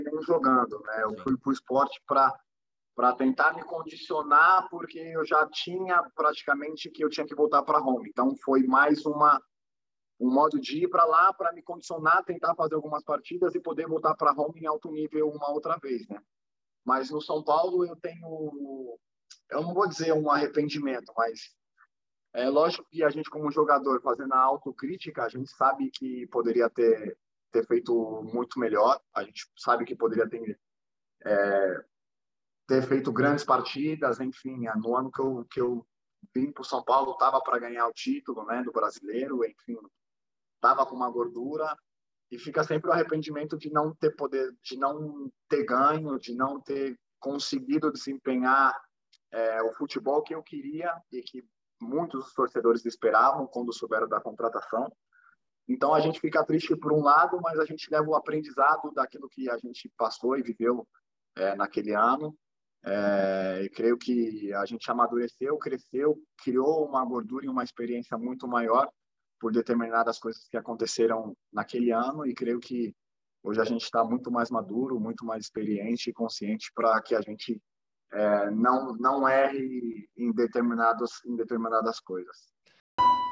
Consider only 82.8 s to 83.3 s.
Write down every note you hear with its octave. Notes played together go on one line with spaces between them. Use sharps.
B5